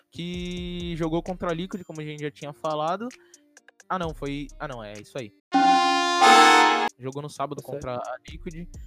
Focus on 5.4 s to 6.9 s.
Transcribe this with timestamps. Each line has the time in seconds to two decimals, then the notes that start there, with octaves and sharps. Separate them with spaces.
5.54 C#4 F4
6.21 A#3 D#4 G#4 A4 F#5 G5